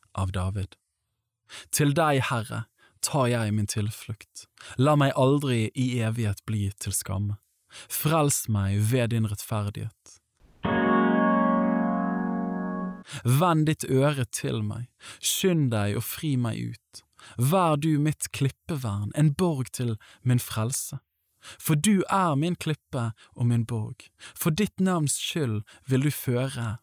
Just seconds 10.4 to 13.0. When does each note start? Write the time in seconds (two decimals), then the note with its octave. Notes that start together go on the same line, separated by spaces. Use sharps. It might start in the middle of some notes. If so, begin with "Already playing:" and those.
10.65 F#3 G#3 A#3 C#4 F#4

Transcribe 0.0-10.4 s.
av David. Til deg, Herre, tar jeg min tilflukt, la meg aldri i evighet bli til skamme. Frels meg ved din rettferdighet.